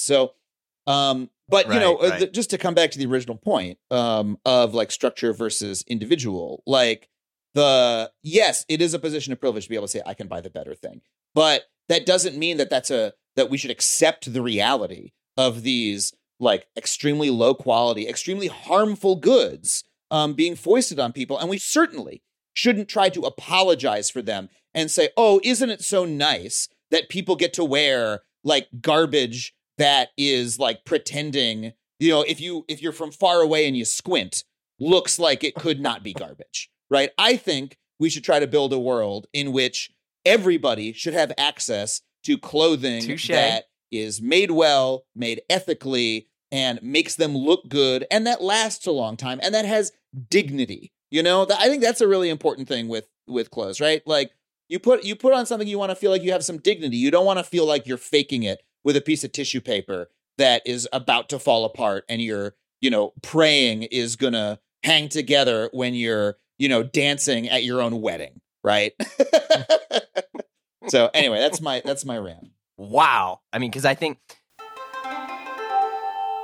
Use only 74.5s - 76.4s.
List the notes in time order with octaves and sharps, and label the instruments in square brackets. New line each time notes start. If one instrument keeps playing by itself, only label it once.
[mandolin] A4
C5
C5
C4
D4
F4
C5
A4
G4
A4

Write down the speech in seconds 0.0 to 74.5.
So, um, but you know, uh, right. th- just to come back to the original point um, of like structure versus individual, like the yes, it is a position of privilege to be able to say I can buy the better thing, but that doesn't mean that that's a that we should accept the reality of these like extremely low quality, extremely harmful goods um, being foisted on people, and we certainly shouldn't try to apologize for them and say, "Oh, isn't it so nice that people get to wear like garbage that is like pretending, you know, if you if you're from far away and you squint, looks like it could not be garbage." Right? I think we should try to build a world in which everybody should have access to clothing Touche. that is made well, made ethically, and makes them look good, and that lasts a long time, and that has dignity. You know, I think that's a really important thing with with clothes, right? Like you put you put on something you want to feel like you have some dignity. You don't want to feel like you're faking it with a piece of tissue paper that is about to fall apart, and you're you know praying is gonna hang together when you're you know dancing at your own wedding, right? so anyway, that's my that's my rant. Wow. I mean, because I think